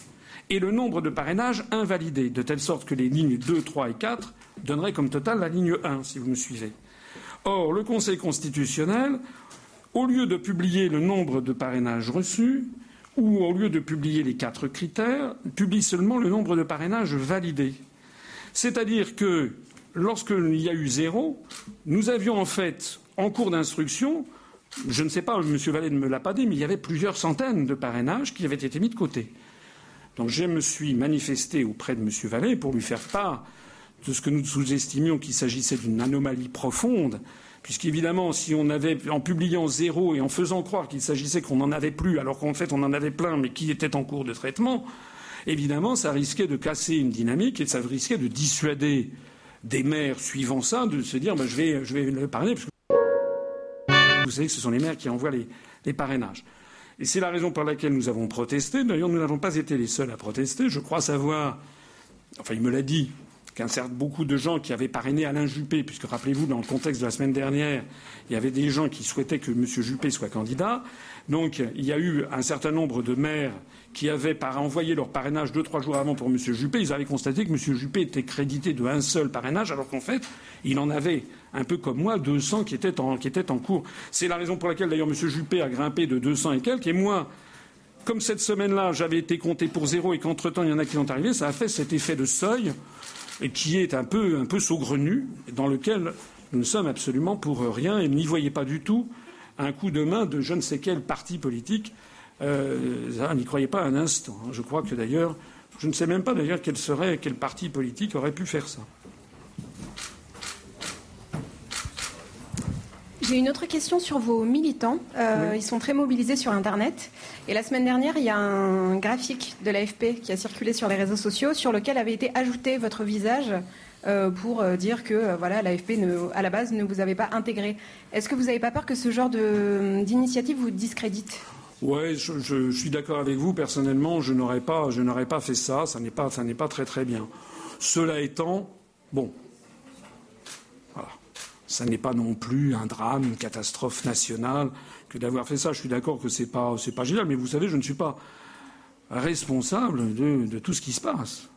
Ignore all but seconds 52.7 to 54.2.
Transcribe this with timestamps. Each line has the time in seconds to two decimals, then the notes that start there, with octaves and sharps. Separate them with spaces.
52.90 A#4 B4 C#5
53.88 C#3 F#4 D5